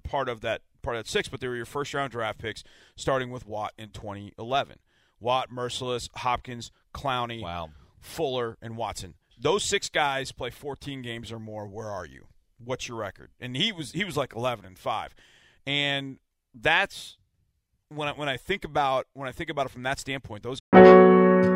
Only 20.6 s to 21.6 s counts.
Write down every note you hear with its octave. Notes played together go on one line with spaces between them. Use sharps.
F#3 B3 F#4 A4 C#5